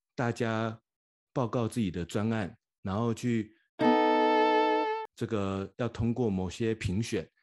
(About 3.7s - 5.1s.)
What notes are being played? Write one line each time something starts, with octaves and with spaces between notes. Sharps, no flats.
B3 D#4 A4